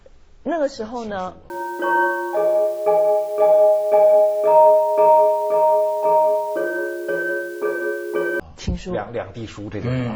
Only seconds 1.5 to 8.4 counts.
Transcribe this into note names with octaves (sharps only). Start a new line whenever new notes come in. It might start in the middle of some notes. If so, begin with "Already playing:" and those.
Already playing: F4 C#5 A#5
F4 C#5 A#5 C#6
G#4 D#5 G#5
G#4 D#5 G#5
G#4 D#5 G#5
G#4 D#5 G#5
G#4 D#5 A#5
G#4 D#5 A#5
G#4 D#5 A#5
G#4 D#5 A#5
F4 G#4 C#5
F4 G#4 C#5
F4 G#4 C#5
F4 G#4 C#5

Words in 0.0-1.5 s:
那个时候呢，